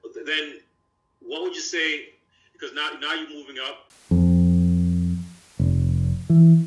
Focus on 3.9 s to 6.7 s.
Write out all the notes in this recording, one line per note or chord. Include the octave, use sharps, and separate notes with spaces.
F2
F1
E3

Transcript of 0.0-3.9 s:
then what would you say? Because now now you're moving up.